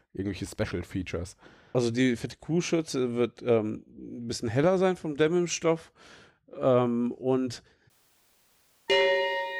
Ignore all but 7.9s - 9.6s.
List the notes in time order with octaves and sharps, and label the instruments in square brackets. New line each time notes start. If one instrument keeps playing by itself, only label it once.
[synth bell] G4 C#5 [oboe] A#5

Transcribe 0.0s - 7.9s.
irgendwelche Special Features? Also die fette Kuh-Schürze wird ähm, ein bisschen heller sein vom Dämmstoff ähm, und